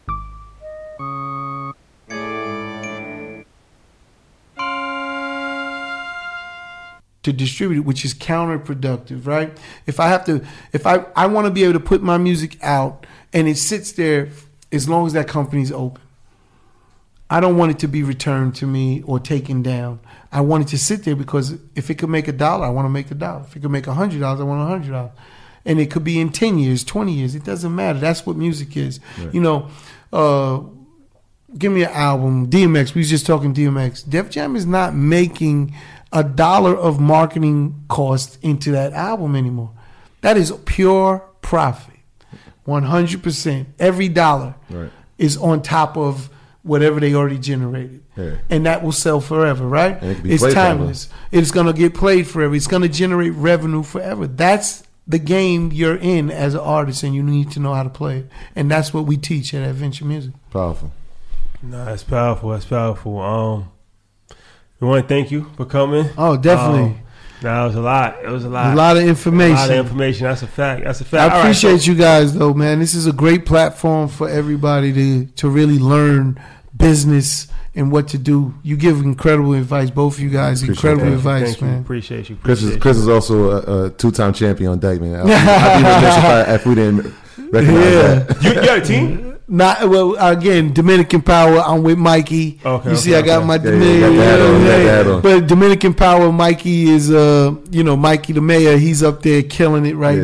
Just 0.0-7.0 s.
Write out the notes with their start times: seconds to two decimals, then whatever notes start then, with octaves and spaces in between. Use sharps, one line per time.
0.08 G#1 D6
0.61 D#5
0.99 C#3 C#6 D#6
2.10 A2 A3 G#4 D5 D6 G#6 C#7
2.45 G#2
2.84 E3 G#3 D4 D7
4.59 C#4 F5 C6 F6 D7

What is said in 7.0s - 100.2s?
to distribute it, which is counterproductive, right? If I have to, if I I want to be able to put my music out and it sits there as long as that company's open. I don't want it to be returned to me or taken down. I want it to sit there because if it could make a dollar, I want to make a dollar. If it could make a hundred dollars, I want a hundred dollars. And it could be in ten years, twenty years. It doesn't matter. That's what music is. You know, uh, give me an album. DMX. We was just talking DMX. Def Jam is not making a dollar of marketing cost into that album anymore. That is pure profit. One hundred percent. Every dollar Right. is on top of whatever they already generated. Yeah. And that will sell forever, right? It It's played forever. timeless. It's gonna get played forever. It's gonna generate revenue forever. That's the game you're in as an artist and you need to know how to play it. And that's what we teach at Addventure Music. Powerful. No, that's powerful. That's powerful. Um, we want to thank you for coming. Oh, definitely. Um, no, it was a lot. It was a lot. a lot of information. A lot of information. That's a fact. That's a fact. I appreciate you guys though, man. This is a great platform for everybody to to really learn business and what to do. You give incredible advice, both of you guys. Appreciate incredible that. advice, Thank you. man. Appreciate you. Chris is Appreciate Chris is also a, a two-time champion on Dyckman. I'd be, I'd be remiss if, we didn't recognize Yeah. that. you. You, you got a team? Not well again. Dominican Power. I'm with Mikey. Okay, you see, okay, I got okay. my Yeah, yeah, Dominican. got the on, you got the hat on. But Dominican Power. Mikey is uh, you know, Mikey the mayor. He's up there killing it right Yeah.